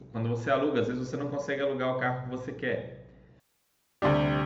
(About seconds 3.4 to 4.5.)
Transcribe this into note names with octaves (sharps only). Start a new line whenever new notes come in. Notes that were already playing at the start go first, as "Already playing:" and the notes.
D2 C3 G3 D4 G4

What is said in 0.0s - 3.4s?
Quando você aluga, às vezes você não consegue alugar o carro que você quer.